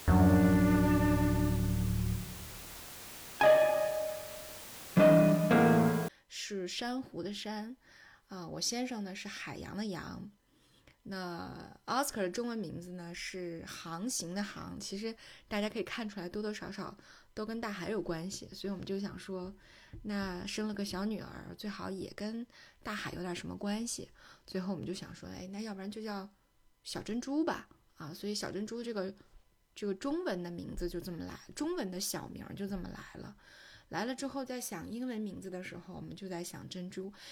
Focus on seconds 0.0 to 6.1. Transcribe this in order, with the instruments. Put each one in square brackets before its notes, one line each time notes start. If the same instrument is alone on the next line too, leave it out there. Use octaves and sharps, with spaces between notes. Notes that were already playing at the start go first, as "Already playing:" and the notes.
[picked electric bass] D1 F3 F#3 [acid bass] F#2 [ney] D4
[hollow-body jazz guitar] D5 D#5 G#5
E3 G3 D4 D#5
E2 A2 A#3